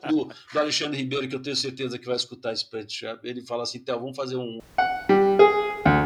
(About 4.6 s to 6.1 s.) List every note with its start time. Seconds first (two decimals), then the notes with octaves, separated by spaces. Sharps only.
4.78 F#5
5.09 G3
5.39 G#4
5.85 D2